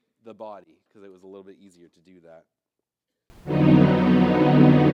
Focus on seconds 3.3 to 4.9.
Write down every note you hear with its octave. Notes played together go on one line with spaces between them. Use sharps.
F2 D3 F#3 B3 D#4